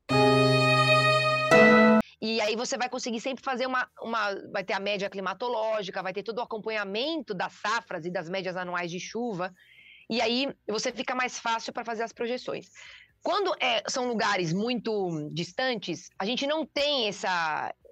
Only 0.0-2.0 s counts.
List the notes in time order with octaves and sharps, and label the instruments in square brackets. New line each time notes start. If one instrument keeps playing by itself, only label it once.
[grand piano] C3 G#4 [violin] D#5
[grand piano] A3 A4 B4 [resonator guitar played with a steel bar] E5